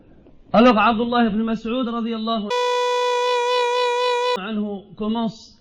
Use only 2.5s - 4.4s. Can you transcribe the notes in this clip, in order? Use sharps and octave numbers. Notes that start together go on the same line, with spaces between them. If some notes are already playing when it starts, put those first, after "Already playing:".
B4